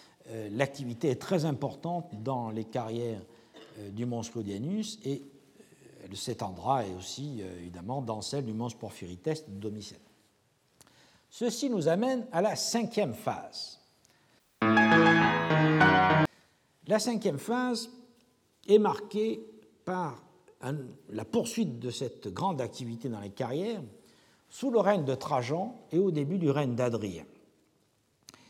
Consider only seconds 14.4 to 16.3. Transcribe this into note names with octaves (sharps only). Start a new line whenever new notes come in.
A2
G#5 G#6
E3 G#5 G#6
G#5 G#6
E2
D#3
F#2 F#5 F#6
D#3